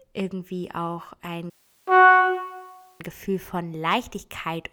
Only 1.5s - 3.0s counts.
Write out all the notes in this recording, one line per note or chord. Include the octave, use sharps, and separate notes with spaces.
F#4